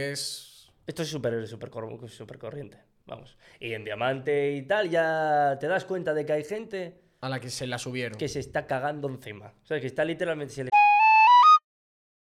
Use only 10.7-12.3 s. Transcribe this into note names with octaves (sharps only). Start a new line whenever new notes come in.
G#5
A5
B5
D#6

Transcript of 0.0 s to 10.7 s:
es. Esto es súper cor- súper corriente, vamos. Y en diamante y tal ya te das cuenta de que hay gente A la que se la subieron. que se está cagando encima. O sea, que está literalmente, se le